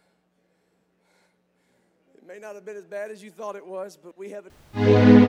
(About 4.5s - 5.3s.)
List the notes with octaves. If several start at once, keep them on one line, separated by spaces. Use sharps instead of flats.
G#2 G#3 B3 G#4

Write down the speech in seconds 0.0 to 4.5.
May not have been as bad as you thought it was, but we have a